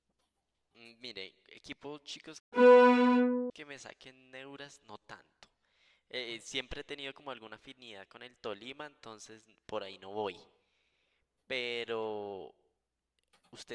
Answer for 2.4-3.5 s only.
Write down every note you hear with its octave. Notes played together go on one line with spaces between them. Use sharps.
B3 B4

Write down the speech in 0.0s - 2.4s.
mm, mire, equipos chicos